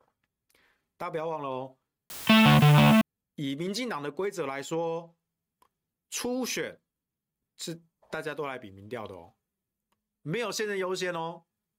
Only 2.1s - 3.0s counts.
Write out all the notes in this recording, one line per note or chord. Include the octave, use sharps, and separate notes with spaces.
A3
D3
D3
A3